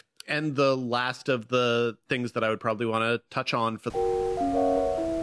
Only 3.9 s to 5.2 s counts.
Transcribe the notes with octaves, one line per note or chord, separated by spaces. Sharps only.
F#4 A#4 G5
C#4 F5
A#4 C#5 E5 F#5
B4
E4 E5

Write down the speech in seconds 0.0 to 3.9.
And the last of the things that I would probably want to touch on for